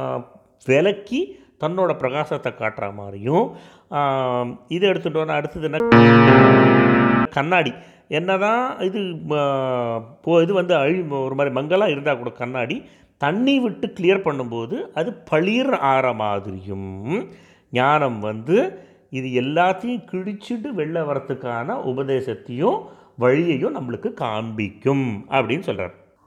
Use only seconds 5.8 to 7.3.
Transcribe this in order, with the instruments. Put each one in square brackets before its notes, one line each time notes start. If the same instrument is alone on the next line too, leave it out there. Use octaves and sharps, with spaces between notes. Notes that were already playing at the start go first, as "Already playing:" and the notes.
Already playing: [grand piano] A#3
[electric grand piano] A#2 [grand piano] C#3
[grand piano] C#3
[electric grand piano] C3
[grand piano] G#3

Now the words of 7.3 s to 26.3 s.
கண்ணாடி. என்ன தான் இது போ இது வந்து அழி ஒரு மாதிரி மங்கலாக இருந்தால் கூட கண்ணாடி தண்ணி விட்டு கிளியர் பண்ணும்போது அது பளிர் ஆற மாதிரியும் ஞானம் வந்து இது எல்லாத்தையும் கிழிச்சிட்டு வெளில வரத்துக்கான உபதேசத்தையும் வழியையும் நம்மளுக்கு காண்பிக்கும் அப்படின்னு சொல்கிறார்